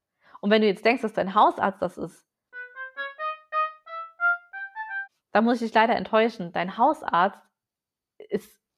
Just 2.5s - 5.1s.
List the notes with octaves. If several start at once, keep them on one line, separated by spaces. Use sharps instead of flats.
B4
C5
C#5
D#5
D#5
E5
F5
G5
A5
G5